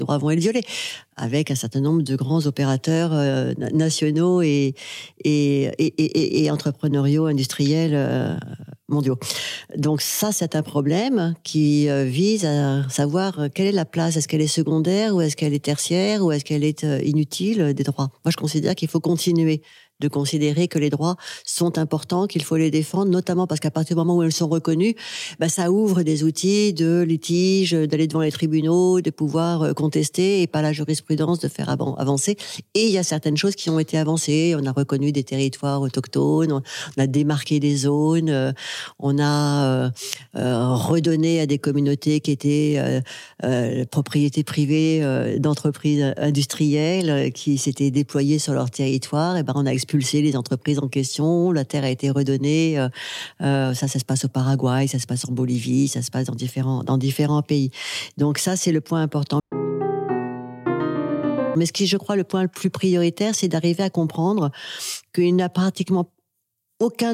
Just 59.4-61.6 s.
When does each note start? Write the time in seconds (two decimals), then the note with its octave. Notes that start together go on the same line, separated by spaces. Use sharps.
59.52 C3 E3 G#4
59.81 G4
60.09 B2 F#4
60.66 C3 D#3 F4
60.80 D#4
60.95 D4
61.09 D4
61.23 B2 D4
61.38 C4